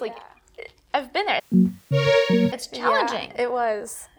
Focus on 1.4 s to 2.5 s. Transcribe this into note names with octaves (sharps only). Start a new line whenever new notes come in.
F#3 A#3
C#3 A#4 C#5
F#3 A#3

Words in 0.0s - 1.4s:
Like, yeah. I've been there.